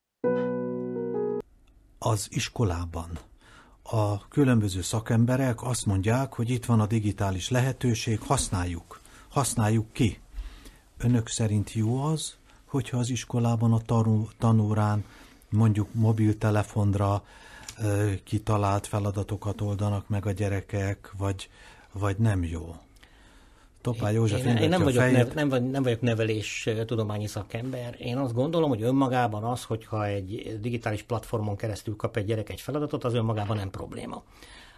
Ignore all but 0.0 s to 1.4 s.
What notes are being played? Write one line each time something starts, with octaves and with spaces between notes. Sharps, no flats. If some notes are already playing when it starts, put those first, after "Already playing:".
B2 F#3 B4
A#4
G#4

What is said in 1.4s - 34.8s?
Az iskolában a különböző szakemberek azt mondják, hogy itt van a digitális lehetőség, használjuk, használjuk ki. Önök szerint jó az, hogyha az iskolában a tanórán mondjuk mobiltelefonra kitalált feladatokat oldanak meg a gyerekek, vagy, vagy nem jó? Topá József én, én nem, vagyok nev, nem, nem vagyok nevelés tudományi szakember. Én azt gondolom, hogy önmagában az, hogyha egy digitális platformon keresztül kap egy gyerek egy feladatot, az önmagában nem probléma.